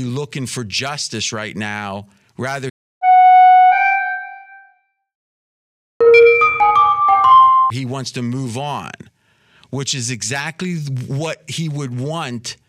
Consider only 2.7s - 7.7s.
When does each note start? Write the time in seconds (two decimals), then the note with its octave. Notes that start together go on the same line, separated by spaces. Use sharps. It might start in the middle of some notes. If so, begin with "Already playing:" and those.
3.03 F#5
3.72 G5
6.00 A#4
6.14 D7
6.41 D#6
6.60 G#5
6.76 D6
7.08 G5
7.24 C6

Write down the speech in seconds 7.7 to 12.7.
he wants to move on, which is exactly what he would want,